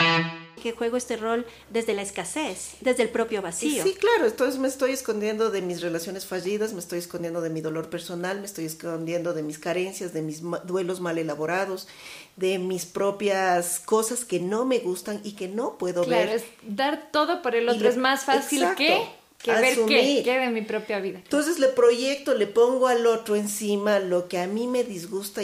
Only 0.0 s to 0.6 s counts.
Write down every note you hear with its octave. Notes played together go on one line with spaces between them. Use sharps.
E3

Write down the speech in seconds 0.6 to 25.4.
que juego este rol desde la escasez, desde el propio vacío. Sí, claro, entonces me estoy escondiendo de mis relaciones fallidas, me estoy escondiendo de mi dolor personal, me estoy escondiendo de mis carencias, de mis duelos mal elaborados, de mis propias cosas que no me gustan y que no puedo ver. Claro, es dar todo por el otro, es más fácil que que ver qué, qué de mi propia vida. Entonces le proyecto, le pongo al otro encima lo que a mí me disgusta